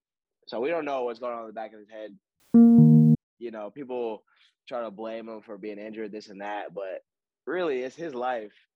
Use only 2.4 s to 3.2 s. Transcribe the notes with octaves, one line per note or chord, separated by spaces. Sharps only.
A#3
D#3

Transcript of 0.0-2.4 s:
so we don't know what's going on in the back of his head.